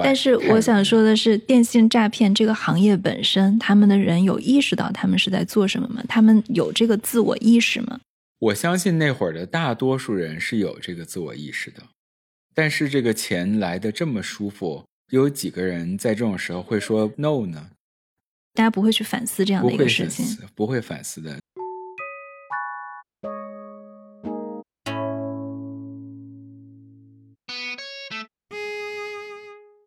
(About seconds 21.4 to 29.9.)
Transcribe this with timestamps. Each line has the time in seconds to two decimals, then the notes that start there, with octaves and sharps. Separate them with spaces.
21.56 F#4 A5
21.98 C#5 D#6 B6 D#7
22.50 G#5 B5 C#6 F#6 A6
23.23 G#3 C#5 D#5
24.24 G#3 A#3 D#4 G#4
24.86 A2 C#4 E4
27.49 B3
27.78 C#5
28.11 A3
28.52 G#4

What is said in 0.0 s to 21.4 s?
但是我想说的是，电信诈骗这个行业本身，他们的人有意识到他们是在做什么吗？他们有这个自我意识吗？我相信那会儿的大多数人是有这个自我意识的，但是这个钱来的这么舒服，有几个人在这种时候会说 no 呢？大家不会去反思这样的一个事情，不会反思的。